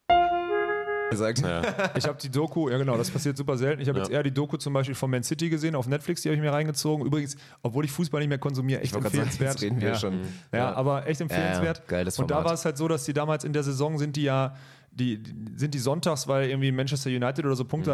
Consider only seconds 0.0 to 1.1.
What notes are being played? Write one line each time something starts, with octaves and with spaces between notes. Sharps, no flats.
F4 F5
F4
G#4
G#4
G#4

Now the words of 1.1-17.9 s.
gesagt. Ja. Ich habe die Doku, ja genau, das passiert super selten. Ich habe jetzt Ja. eher die Doku zum Beispiel von Man City gesehen auf Netflix, die habe ich mir reingezogen. Übrigens, obwohl ich Fußball nicht mehr konsumiere, echt sagen, empfehlenswert. jetzt reden wir ja. schon. Ja, Ja. aber echt empfehlenswert. Ja, geiles Und da Format. war es halt so, dass die damals in der Saison sind die ja, die, die sind die sonntags, weil irgendwie Manchester United oder so Punkte Mhm.